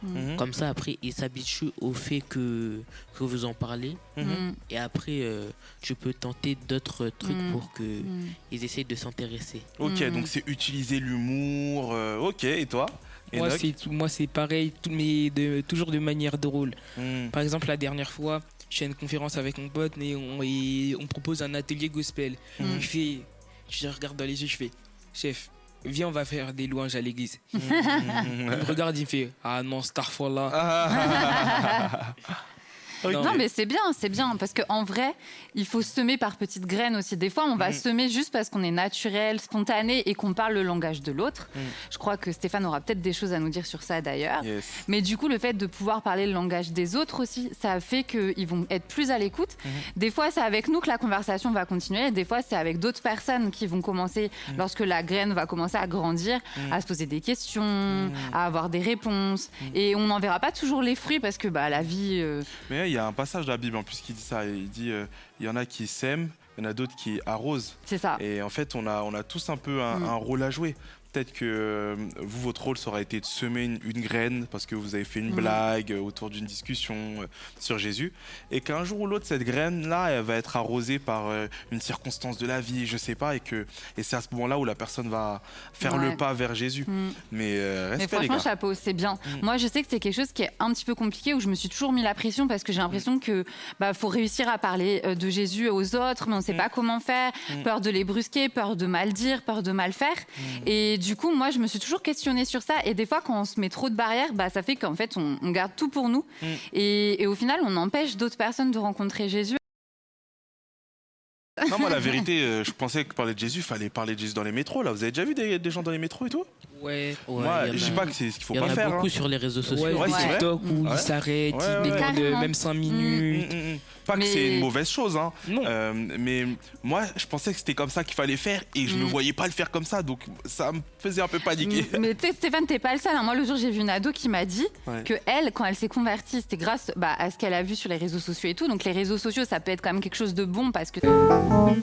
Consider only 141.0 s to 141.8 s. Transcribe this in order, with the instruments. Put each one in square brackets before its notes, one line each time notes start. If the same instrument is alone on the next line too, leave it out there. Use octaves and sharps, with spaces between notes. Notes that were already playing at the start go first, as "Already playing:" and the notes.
[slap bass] F1 F#2 [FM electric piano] C#3 [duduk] A4
[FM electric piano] E3 F#4 G4
[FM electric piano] B1 A4 [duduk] G#3
[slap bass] A3 A#3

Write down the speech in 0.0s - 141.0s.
Mhm. Comme ça, après, ils s'habituent au fait que, que vous en parlez. Et après, euh, tu peux tenter d'autres trucs Mm. pour que ils essayent de s'intéresser. Ok, donc c'est utiliser l'humour. euh, ok, et toi? Moi, c'est moi, c'est pareil, mais de, toujours de manière drôle. Hmm. Par exemple, la dernière fois, je suis à une conférence avec mon pote et on, et on propose un atelier gospel. Mm. Je fais, je regarde dans les yeux, je fais, chef, viens, on va faire des louanges à l'église. Hmm. Il me regarde, il me fait, ah non, Starfall Ah. Non mais c'est bien, c'est bien parce que en vrai, il faut semer par petites graines aussi. Des fois, on va Mhm. semer juste parce qu'on est naturel, spontané et qu'on parle le langage de l'autre. Mhm. Je crois que Stéphane aura peut-être des choses à nous dire sur ça d'ailleurs. Yes. Mais du coup, le fait de pouvoir parler le langage des autres aussi, ça fait qu'ils vont être plus à l'écoute. Mhm. Des fois, c'est avec nous que la conversation va continuer. Des fois, c'est avec d'autres personnes qui vont commencer, lorsque la graine va commencer à grandir, à se poser des questions, à avoir des réponses. Et on n'en verra pas toujours les fruits parce que bah, la vie... euh, Mais il y a un passage de la Bible en plus qui dit ça. Il dit euh, il y en a qui sèment, il y en a d'autres qui arrosent. c'est ça. Et en fait, on a, on a tous un peu un, Mm. un rôle à jouer. Peut-être que euh, vous, votre rôle, ça aurait été de semer une, une graine parce que vous avez fait une Mm. blague euh, autour d'une discussion euh, sur Jésus. Et qu'un jour ou l'autre, cette graine-là, elle va être arrosée par une circonstance de la vie, je sais pas. Et, que, et c'est à ce moment-là où la personne va faire Ouais. le pas vers Jésus. Mm. Mais euh, Mais respect, les franchement, gars. chapeau, c'est bien. Mm. Moi, je sais que c'est quelque chose qui est un petit peu compliqué, où je me suis toujours mis la pression parce que j'ai l'impression que bah faut réussir à parler de Jésus aux autres, mais on sait Mm. pas comment faire. Peur de les brusquer, peur de mal dire, peur de mal faire. Et du coup, moi, je me suis toujours questionnée sur ça. Et des fois, quand on se met trop de barrières, bah ça fait qu'en fait, on, on garde tout pour nous. Mm. Et, et au final, on empêche d'autres personnes de rencontrer Jésus. Non, moi, la vérité, euh, je pensais que parler de Jésus, fallait parler de Jésus dans les métros. Là, vous avez déjà vu des, des gens dans les métros et tout? Ouais. Moi, il y en je dis pas que c'est ce qu'il faut il y en pas a faire. beaucoup hein. sur les réseaux sociaux. Ouais, Ouais, sur c'est vrai. TikTok où Ouais. ils s'arrêtent, Ouais, ils ouais, carrément. même 5 Mm, minutes. mm. Pas que c'est une mauvaise chose, hein. Non. Euh, mais moi, je pensais que c'était comme ça qu'il fallait faire et je me Mm. voyais pas le faire comme ça, donc ça me faisait un peu paniquer. Mais tu sais, Stéphane, t'es pas le seul. hein. Moi, le jour, j'ai vu une ado qui m'a dit Ouais. que elle, quand elle s'est convertie, c'était grâce bah, à ce qu'elle a vu sur les réseaux sociaux et tout. Donc, les réseaux sociaux, ça peut être quand même quelque chose de bon parce que